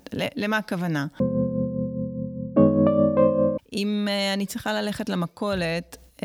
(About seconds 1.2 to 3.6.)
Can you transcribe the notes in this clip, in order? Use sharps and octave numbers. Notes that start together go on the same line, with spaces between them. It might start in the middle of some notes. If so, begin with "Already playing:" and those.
Already playing: E2 C3 F3 G#3 B3 C5
F#2 D#3 G#3 B3 D#4 C#5
D5
C5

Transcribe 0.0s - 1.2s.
למה הכוונה?